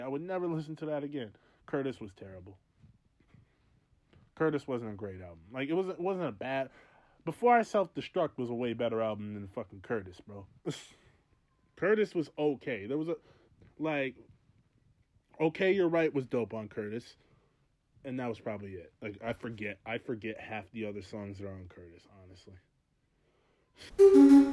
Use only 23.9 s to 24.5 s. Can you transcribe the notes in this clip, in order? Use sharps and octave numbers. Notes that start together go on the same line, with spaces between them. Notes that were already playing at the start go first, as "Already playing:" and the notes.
G4
C#4
C#4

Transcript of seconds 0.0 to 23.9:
I would never listen to that again. Curtis was terrible. Curtis wasn't a great album. Like it wasn't it wasn't a bad Before I Self Destruct was a way better album than fucking Curtis, bro. Curtis was okay. There was a like Okay, You're Right was dope on Curtis. And that was probably it. Like I forget I forget half the other songs that are on Curtis, honestly.